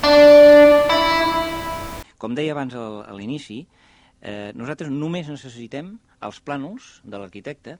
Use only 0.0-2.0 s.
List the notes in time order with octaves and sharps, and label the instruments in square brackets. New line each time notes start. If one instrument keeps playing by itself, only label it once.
[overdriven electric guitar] D4
E4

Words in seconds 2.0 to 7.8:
com deia abans al, a l'inici, eh, nosaltres només necessitem els plànols de l'arquitecte.